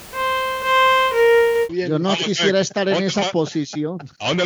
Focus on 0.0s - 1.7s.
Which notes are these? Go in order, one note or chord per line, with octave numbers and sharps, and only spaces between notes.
C5
C5
A#4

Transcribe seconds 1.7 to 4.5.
bien. Yo no quisiera estar en esa posición. ¿A dónde